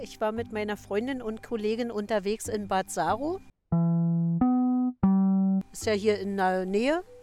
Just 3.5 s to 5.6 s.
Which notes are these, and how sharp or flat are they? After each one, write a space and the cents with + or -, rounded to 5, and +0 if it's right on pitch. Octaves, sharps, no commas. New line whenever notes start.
E3 +35
B3 +30
G3 -35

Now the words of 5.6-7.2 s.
Ist ja hier in der Nähe.